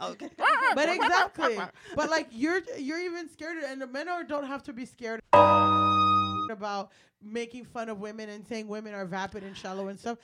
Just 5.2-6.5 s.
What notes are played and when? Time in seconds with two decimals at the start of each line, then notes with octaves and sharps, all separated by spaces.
5.33 G2 D#4 D5 A#5 B5 D#6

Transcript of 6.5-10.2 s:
about making fun of women and saying women are vapid and shallow and stuff.